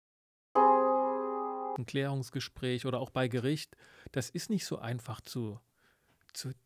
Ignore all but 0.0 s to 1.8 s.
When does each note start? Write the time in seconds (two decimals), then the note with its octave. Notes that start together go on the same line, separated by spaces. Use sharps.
0.55 G3 C4 G#4